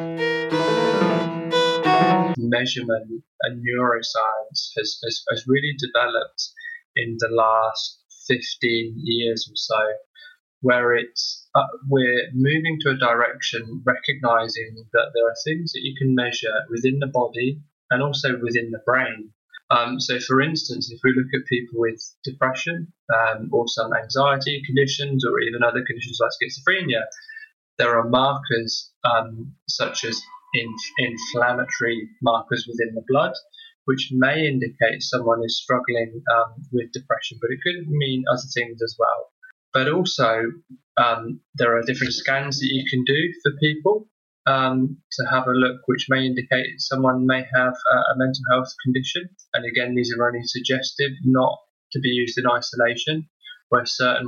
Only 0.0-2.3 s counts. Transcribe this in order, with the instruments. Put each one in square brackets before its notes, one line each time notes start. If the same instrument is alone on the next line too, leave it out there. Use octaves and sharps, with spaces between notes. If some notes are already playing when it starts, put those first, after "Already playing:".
Already playing: [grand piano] E3
[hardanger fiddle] A#4
[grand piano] D#3 [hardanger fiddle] B4
[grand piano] E3
A3
A#3
A3
G3
F3
E3
[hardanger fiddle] B4
[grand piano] D#3 [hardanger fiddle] F#4
[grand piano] E3
F3
F#3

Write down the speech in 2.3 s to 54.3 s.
measurement and neuroscience has, has, has really developed in the last 15 years or so, where it's uh, we're moving to a direction recognizing that there are things that you can measure within the body and also within the brain. Um, so, for instance, if we look at people with depression um, or some anxiety conditions or even other conditions like schizophrenia, there are markers um, such as inf- inflammatory markers within the blood which may indicate someone is struggling um, with depression, but it could mean other things as well. But also, um, there are different scans that you can do for people um, to have a look, which may indicate someone may have a, a mental health condition. And again, these are only suggestive, not to be used in isolation, where certain